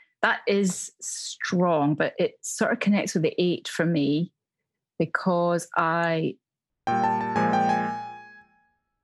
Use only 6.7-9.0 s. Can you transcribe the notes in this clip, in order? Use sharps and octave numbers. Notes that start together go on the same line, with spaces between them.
A#2 G3 G5
A5
A5
A#2 F3 G#3 G#5
G5
G#5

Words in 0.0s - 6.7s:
that is strong, but it sort of connects with the eight for me because I